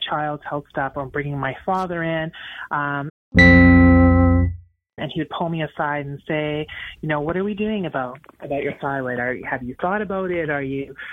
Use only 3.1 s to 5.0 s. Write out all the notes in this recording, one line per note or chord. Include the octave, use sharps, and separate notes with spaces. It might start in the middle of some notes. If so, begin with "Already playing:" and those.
B1 F2 C4 B6